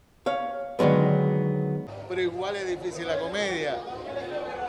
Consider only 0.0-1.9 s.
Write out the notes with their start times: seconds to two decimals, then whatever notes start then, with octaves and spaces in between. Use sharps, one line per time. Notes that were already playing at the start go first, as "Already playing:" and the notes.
0.26 C#5 F5
0.79 D3 D#3 F#3 G#3 B3